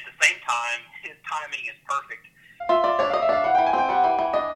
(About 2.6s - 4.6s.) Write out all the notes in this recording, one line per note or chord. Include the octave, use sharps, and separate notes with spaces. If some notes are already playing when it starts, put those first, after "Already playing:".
Already playing: F5
F4 E5
F4 D5
D4 C#5
F5
D#5
E5
D4 F5
E3 F#5
G5
E3
G#5
C4 G5
G3 F#5
E3
E3
D4 D#5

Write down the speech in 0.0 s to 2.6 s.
the same time, his timing is perfect.